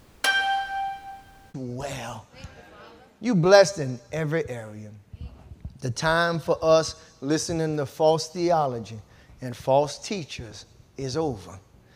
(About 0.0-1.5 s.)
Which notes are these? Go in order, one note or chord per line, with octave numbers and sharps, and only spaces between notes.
G5 G6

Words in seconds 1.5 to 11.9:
well. You blessed in every area. The time for us listening to false theology and false teachers is over.